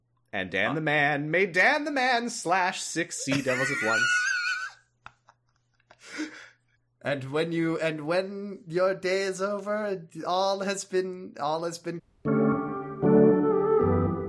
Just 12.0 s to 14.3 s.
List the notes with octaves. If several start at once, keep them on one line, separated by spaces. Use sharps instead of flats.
D3 A3 C#4 G4
D3 F#3 A3 D4 A4
A4
G4
A4
F#2 E3 B3 G4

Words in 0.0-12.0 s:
and Dan the ah. man, may Dan the man slash six sea devils at once. And when you and when your day is over, all has been all has been